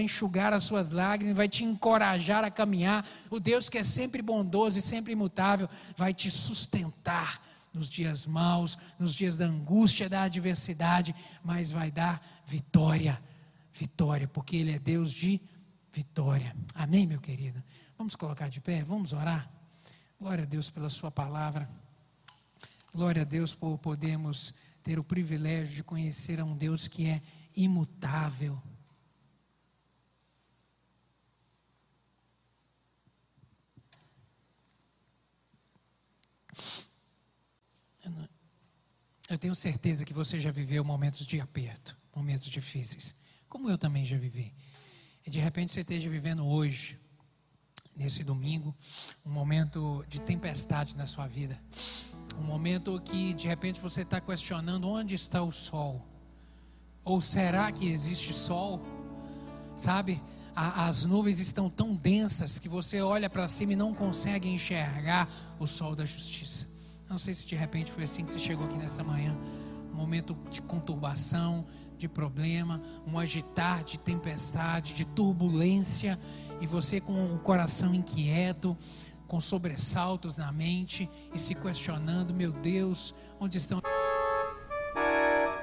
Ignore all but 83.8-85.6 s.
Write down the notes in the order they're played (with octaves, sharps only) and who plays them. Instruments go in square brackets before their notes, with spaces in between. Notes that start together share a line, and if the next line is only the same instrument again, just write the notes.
[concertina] G#4 A4 C#5 A5
D5
D4 E4 F#4 A#4 D5 G#5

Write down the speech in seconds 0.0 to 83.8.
enxugar as suas lágrimas, vai te encorajar a caminhar. O Deus que é sempre bondoso e sempre imutável, vai te sustentar nos dias maus, nos dias da angústia, da adversidade, mas vai dar vitória. Vitória, porque Ele é Deus de vitória. Amém, meu querido? Vamos colocar de pé, vamos orar. Glória a Deus pela Sua palavra. Glória a Deus por podermos ter o privilégio de conhecer a um Deus que é imutável. Eu tenho certeza que você já viveu momentos de aperto, momentos difíceis, como eu também já vivi. E de repente você esteja vivendo hoje, nesse domingo, um momento de tempestade na sua vida. Um momento que de repente você está questionando onde está o sol. Ou será que existe sol? Sabe? as nuvens estão tão densas que você olha para cima e não consegue enxergar o sol da justiça. Não sei se de repente foi assim que você chegou aqui nessa manhã. Um momento de conturbação, de problema, um agitar de tempestade, de turbulência, e você com o coração inquieto, com sobressaltos na mente e se questionando: meu Deus, onde estão